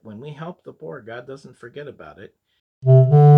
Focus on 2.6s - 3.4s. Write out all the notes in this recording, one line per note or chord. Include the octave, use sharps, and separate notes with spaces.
C3
D3